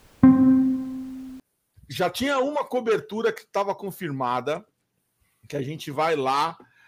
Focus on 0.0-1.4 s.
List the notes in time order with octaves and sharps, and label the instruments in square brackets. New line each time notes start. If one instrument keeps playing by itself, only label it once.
[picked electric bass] C4